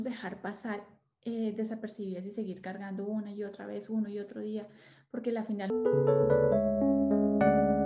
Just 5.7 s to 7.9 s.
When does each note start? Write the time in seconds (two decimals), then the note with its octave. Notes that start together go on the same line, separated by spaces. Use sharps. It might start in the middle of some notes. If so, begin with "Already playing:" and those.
Already playing: B3 A4
5.85 G#4 B4
5.93 C#3
6.07 A4 C#5
6.22 D2
6.30 B4 D5
6.51 G#3 C#5 E5
6.81 C#4
7.11 G#3
7.41 D2 D5 F#5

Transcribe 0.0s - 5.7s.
dejar pasar eh, desapercibidas y seguir cargando una y otra vez, uno y otro día, porque al final